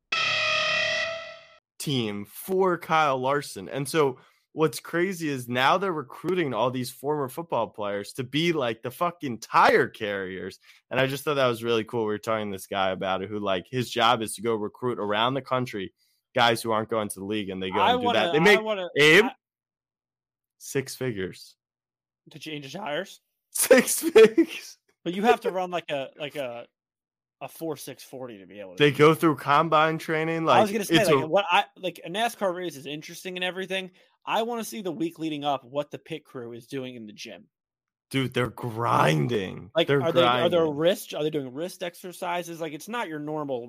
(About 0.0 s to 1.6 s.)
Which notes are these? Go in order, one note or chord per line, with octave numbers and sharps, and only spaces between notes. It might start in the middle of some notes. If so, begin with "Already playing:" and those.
D#5 E5